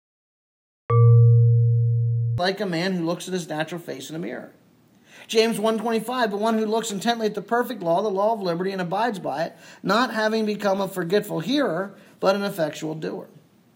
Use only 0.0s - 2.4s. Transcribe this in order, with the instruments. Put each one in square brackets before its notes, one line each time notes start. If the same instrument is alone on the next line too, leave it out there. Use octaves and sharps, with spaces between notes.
[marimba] A#2